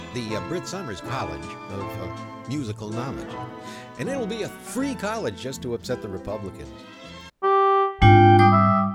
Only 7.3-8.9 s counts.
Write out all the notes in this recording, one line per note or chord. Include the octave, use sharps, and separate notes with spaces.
G4
G#2 G#3 C4 D4 F4 G5
G3 G5 D6 D#6
E5